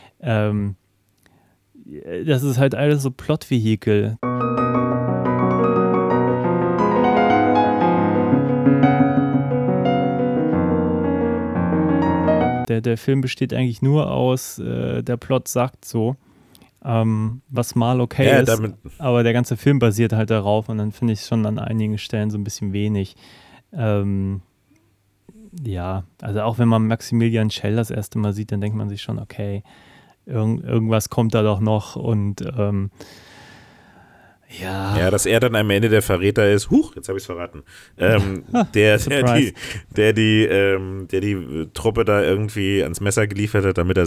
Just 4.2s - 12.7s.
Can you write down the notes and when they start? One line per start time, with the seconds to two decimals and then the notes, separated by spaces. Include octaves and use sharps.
4.23 B2 C#6
4.40 A#3 D#6
4.57 B2 D#6
4.74 B2 C#6
4.91 B2
5.08 F#3
5.25 B2 B5
5.39 C#6
5.42 F#3
5.51 C#6
5.59 A#3 D#6
5.76 F#3 D#6
5.94 F#3 C#6
6.10 B2 A#5
6.27 B3
6.44 F3
6.61 F3
6.79 G#3 B5
6.91 B3 A#5
7.04 F#5
7.12 G#3 F5
7.30 G#2 F#5
7.47 B3
7.55 G#5
7.64 G#2
7.81 F3 G#5
7.98 G#2
8.15 B3
8.32 C#3
8.49 B3
8.66 C#3
8.83 C#3 F#5
9.00 C#3
9.17 C#3
9.34 C#3
9.51 B3
9.68 F#3
9.85 B3 F5
10.02 B3
10.19 B3
10.36 D#3
10.53 F2
10.70 A#3
10.87 A#3
11.04 C#4
11.21 A#3
11.38 A#3
11.55 F2
11.72 D#3
11.89 C#4
12.02 F2 A#5
12.24 A#3 D#5
12.40 B2 F#5